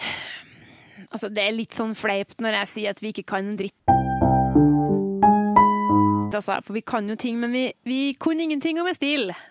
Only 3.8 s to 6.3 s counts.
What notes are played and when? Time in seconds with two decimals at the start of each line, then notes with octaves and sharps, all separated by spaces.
3.88 C2 G5
4.21 C2
4.55 D3
4.89 G3
5.22 G#3 G#5
5.56 G#3 B5
5.89 G#2